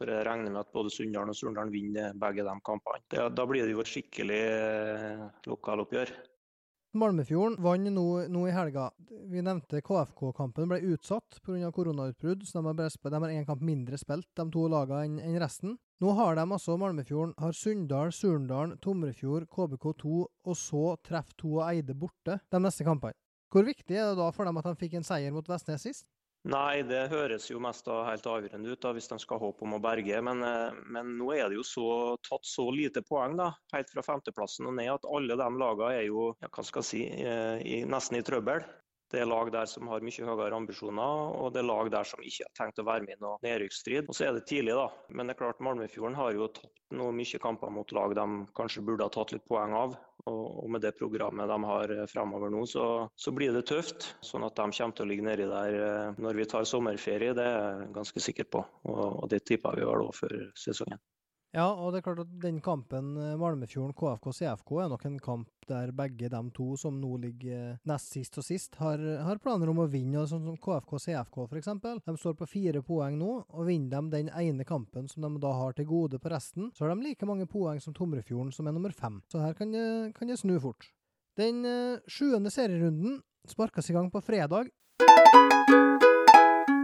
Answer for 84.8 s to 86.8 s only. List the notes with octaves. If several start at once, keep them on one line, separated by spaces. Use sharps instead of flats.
E4 B4
A5
E5
A5
C#4 G#4 B4 B5
G#5
C#4 G#4 B4
E4 G#4 B4
A5
E4 G#4 B4 G#5
C#4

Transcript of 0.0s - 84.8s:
For jeg regner med at både Sunndal og Surndal vinner begge de kampene. Det, da blir det jo et skikkelig lokaloppgjør. Malmefjorden vant nå, nå, i helga. Vi nevnte KFK-kampen ble utsatt pga. koronautbrudd, så de har, én kamp mindre spilt, de to lagene, enn resten. Nå har de altså Malmefjorden, har Sunndal, Surndalen, Tomrefjord, KBK2 og så Treff 2 og Eide borte de neste kampene. Hvor viktig er det da for dem at de fikk en seier mot Vestnes sist? Nei, det høres jo mest da helt avgjørende ut da, hvis de skal håpe om å berge. Men, eh, men nå er det jo så, tatt så lite poeng da, helt fra femteplassen og ned at alle de lagene er jo ja, hva skal jeg si, eh, i, nesten i trøbbel. Det er lag der som har mye høyere ambisjoner, og det er lag der som ikke har tenkt å være med i noe nedrykksstrid. Og så er det tidlig, da. Men det er klart Malmefjorden har jo tatt noe mye kamper mot lag de kanskje burde ha tatt litt poeng av. Og med det programmet de har eh, fremover nå, så, så, blir det tøft. Sånn at de kommer til å ligge nedi der eh, når vi tar sommerferie, det er jeg ganske sikker på. Og, og det tipper vi vel òg før sesongen. Ja, og det er klart at den kampen eh, Malmefjorden KFK-CFK er nok en kamp der begge de to som nå ligger eh, nest sist og sist, har, har planer om å vinne. Sånn som KFK-CFK f.eks. De står på fire poeng nå, og vinner de den ene kampen som de da har til gode på resten, så har de like mange poeng som Tomrefjorden, som er nummer fem. Så her kan det, snu fort. Den uh, sjuende serierunden sparkes i gang på fredag.